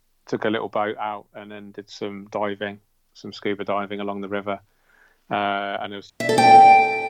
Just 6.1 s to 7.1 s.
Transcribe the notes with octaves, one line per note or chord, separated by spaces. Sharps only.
E5
A4
G5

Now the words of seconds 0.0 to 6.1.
took a little boat out and then did some diving, some scuba diving along the river, uh, and there was